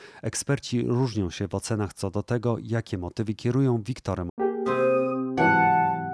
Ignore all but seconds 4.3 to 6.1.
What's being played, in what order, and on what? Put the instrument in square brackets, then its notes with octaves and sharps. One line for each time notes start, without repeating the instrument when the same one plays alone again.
[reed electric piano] A#3 G4 G#4
[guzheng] C3 C4 [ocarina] D#6
[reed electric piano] G#2 E3 F#3 [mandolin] F#5 [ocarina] A5